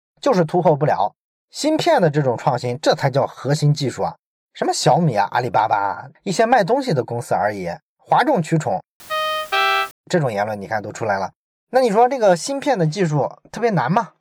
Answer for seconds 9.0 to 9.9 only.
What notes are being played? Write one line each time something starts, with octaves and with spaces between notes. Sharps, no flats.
D#5
G4 E5